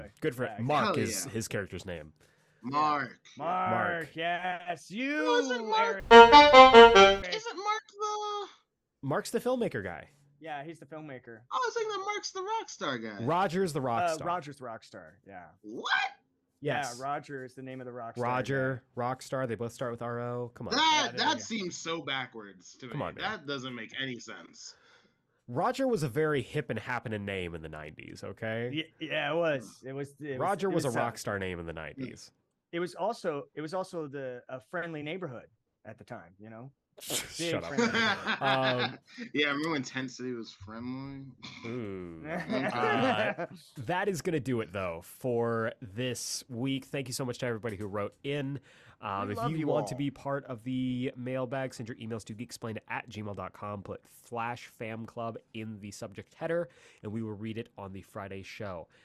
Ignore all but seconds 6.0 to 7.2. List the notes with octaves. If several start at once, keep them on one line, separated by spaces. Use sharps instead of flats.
A#3
D4
C4
A#3
G3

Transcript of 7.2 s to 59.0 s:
Eric. Isn't Mark the? Mark's the filmmaker guy. Yeah, he's the filmmaker. I was thinking that Mark's the rock star guy. Roger's the rock Uh, star. Roger's the rock star. Yeah. What? Yes. Yeah, Roger is the name of the rock star. Roger, rock star. They both start with R O. Come on. That Yeah, that you seems so backwards to me. Come on, man. that doesn't make any sense. Roger was a very hip and happening name in the 90s, okay? Yeah, yeah, it was. It was. It Roger it was, a uh, rock star name in the 90s. It was also. It was also the a friendly neighborhood at the time. You know. Shut up. Um, yeah, I remember when Tent City was friendly? Ooh. Uh, that is going to do it, though, for this week. Thank you so much to everybody who wrote in. Um, if you, you want to be part of the mailbag, send your emails to geeksplained at gmail.com. Put Flash Fam Club in the subject header, and we will read it on the Friday show.